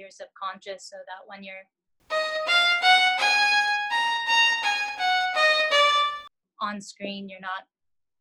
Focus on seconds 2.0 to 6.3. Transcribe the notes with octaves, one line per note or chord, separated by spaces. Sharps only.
D#5
F5
F#5
G#5
A#5
A#5
G#5
F#5
D#5
D5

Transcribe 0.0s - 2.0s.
your subconscious, so that when you're